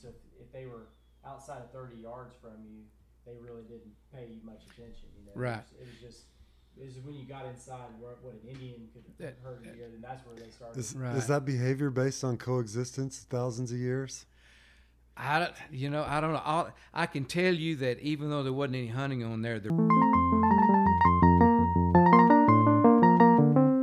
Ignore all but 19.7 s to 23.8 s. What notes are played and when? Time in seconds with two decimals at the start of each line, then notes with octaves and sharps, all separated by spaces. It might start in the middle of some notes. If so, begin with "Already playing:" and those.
Already playing: E3
19.78 A3
19.90 C6
19.97 C4
20.02 A#5
20.13 F2 C6
20.33 A3
20.43 A5
20.51 G3 A#5
20.58 A5
20.62 A#5
20.69 G3
20.74 A5
20.86 F2 A#5
21.01 A#5
21.04 F2 C6
21.23 F2 A#5
21.41 A#3 A#5
21.59 F2
21.76 F2
21.95 F3 A5
22.06 A#5
22.13 A#3 C6
22.19 A#5
22.30 D4 A#5
22.48 A2 C6
22.67 D4
22.84 A#3
23.02 F3 A#5
23.20 A#3 A#5
23.38 D3
23.56 C4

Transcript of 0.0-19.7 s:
So if, if they were outside of thirty yards from you, they really didn't pay you much attention. You know, Right. It was, it was just. It was when you got inside where what an Indian could That- hurt a deer, then that's where they started. Is, Right. is that behavior based on coexistence thousands of years? I don't, you know, I don't know. I'll, I can tell you that even though there wasn't any hunting on there, the